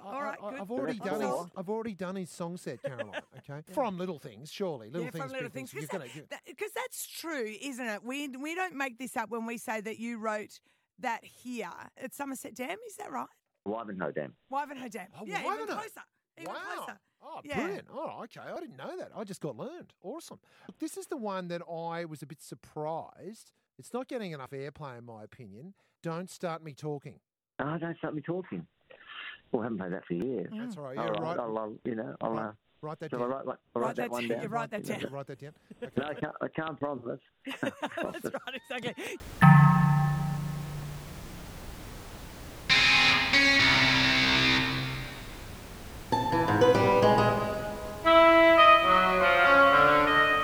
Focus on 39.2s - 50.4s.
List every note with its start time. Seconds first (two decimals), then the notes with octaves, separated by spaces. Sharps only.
39.41 D3 F3 A6
42.71 C4 G#4
43.34 C#4
43.60 C2
46.12 A5
46.32 E3
46.48 G#2
46.61 B4
46.75 G3
47.02 G#3
47.18 G#3
48.05 E4
48.56 D#5
48.84 F#3
49.20 F3
49.43 C#4
49.70 D3
50.06 D#5